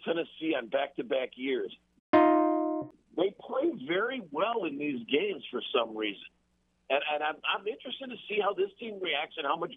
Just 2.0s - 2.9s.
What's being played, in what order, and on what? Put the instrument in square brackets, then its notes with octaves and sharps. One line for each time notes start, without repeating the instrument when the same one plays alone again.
[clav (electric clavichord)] D#4 F4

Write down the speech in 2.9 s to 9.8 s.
They play very well in these games for some reason, and, and I'm, I'm interested to see how this team reacts and how much